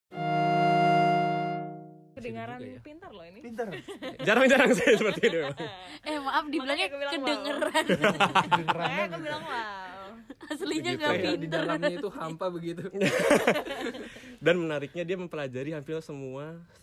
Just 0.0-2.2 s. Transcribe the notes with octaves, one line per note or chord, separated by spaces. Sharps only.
D#3 F#3 F5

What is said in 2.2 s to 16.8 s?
kedengaran juga ya. pintar loh ini Pinter. Jarang-jarang saya seperti itu. Eh maaf dibilangnya bilang kedengeran. makanya aku bilang wow Aslinya Begitu gak ya, Kayak di pinter. dalamnya itu hampa begitu. Dan menariknya dia mempelajari hampir semua